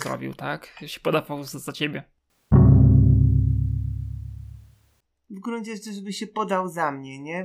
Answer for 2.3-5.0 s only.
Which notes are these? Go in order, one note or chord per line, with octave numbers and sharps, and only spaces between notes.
C#2 G#2 C3 F#3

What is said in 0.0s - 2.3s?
zrobił, tak? Się podawał za, za ciebie.